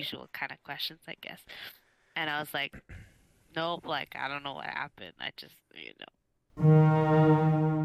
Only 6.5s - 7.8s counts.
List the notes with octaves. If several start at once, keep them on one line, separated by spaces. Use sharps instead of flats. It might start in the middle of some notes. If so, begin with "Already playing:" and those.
D#3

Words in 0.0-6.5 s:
usual kind of questions, I guess." And I was like, "Nope, like I don't know what happened. I just, you know,